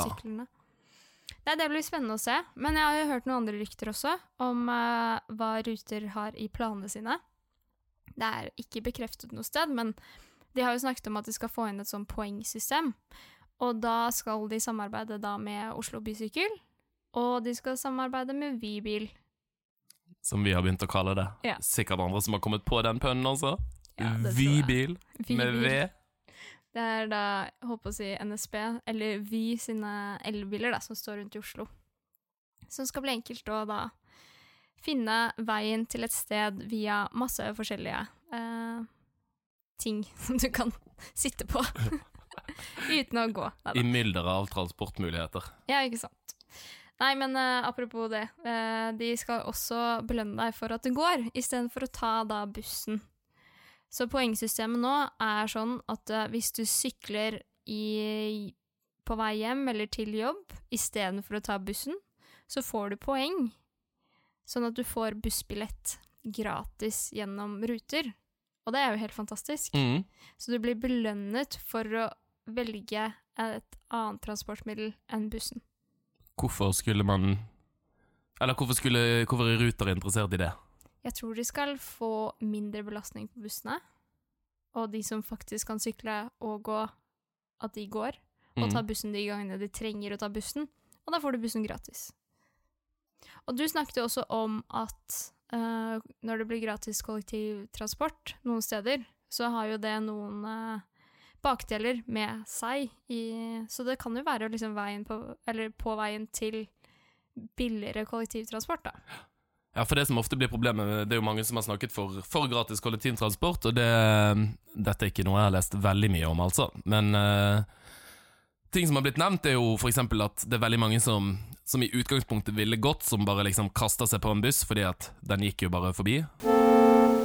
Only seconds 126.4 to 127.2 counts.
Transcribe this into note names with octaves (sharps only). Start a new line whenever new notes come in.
A#3 C4 A4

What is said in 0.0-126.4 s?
syklene. Nei, det blir spennende å se. Men jeg har jo hørt noen andre rykter også om uh, hva Ruter har i planene sine. Det er ikke bekreftet noe sted, men de har jo snakket om at de skal få inn et sånn poengsystem. Og da skal de samarbeide da med Oslo Bysykkel, og de skal samarbeide med Vibil. Som vi har begynt å kalle det. Ja. Sikkert andre som har kommet på den pønnen også. Ja. Vybil med V. Det er da, jeg håper å si NSB, eller Vy sine elbiler da, som står rundt i Oslo. Som skal bli enkelt å da finne veien til et sted via masse forskjellige eh, ting som du kan sitte på uten å gå. I Neida. mylderet av transportmuligheter. Ja, ikke sant. Nei, men uh, apropos det. Uh, de skal også belønne deg for at du går, istedenfor å ta da bussen. Så poengsystemet nå er sånn at uh, hvis du sykler i, på vei hjem eller til jobb istedenfor å ta bussen, så får du poeng. Sånn at du får bussbillett gratis gjennom ruter. Og det er jo helt fantastisk. Mm. Så du blir belønnet for å velge et annet transportmiddel enn bussen. Hvorfor skulle man Eller hvorfor, skulle, hvorfor er Ruter interessert i det? Jeg tror de skal få mindre belastning på bussene, og de som faktisk kan sykle og gå, at de går, og Mm. tar bussen de gangene de trenger å ta bussen, og da får du bussen gratis. Og du snakket jo også om at uh, når det blir gratis kollektivtransport noen steder, så har jo det noen eh, bakdeler med seg, i, så det kan jo være liksom veien på, på veien til billigere kollektivtransport, da. Ja, for det som ofte blir problemet, det er jo mange som har snakket for, for gratis kollektivtransport, og det, dette er ikke noe jeg har lest veldig mye om, altså. Men uh, ting som har blitt nevnt, er jo eksempel at det er veldig mange som, som i utgangspunktet ville gått, som bare liksom kaster seg på en buss, fordi at den gikk jo bare forbi.